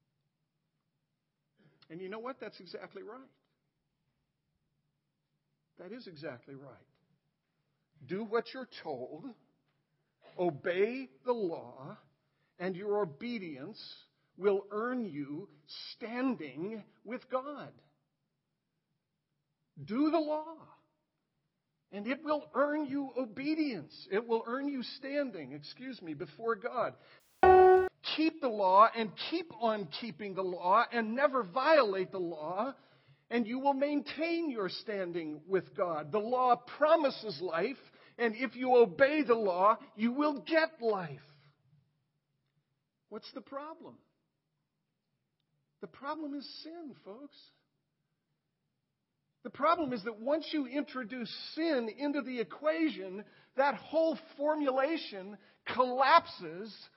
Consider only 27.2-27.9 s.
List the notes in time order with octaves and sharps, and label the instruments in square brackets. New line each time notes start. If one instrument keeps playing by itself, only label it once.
[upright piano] F#4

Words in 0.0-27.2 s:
And you know what? That's exactly right. That is exactly right. Do what you're told, obey the law, and your obedience will earn you standing with God. Do the law. And it will earn you obedience. It will earn you standing, excuse me, before God.